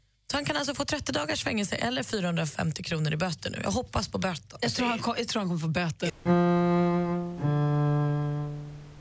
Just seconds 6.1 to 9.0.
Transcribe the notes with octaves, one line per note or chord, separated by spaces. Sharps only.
F3
D3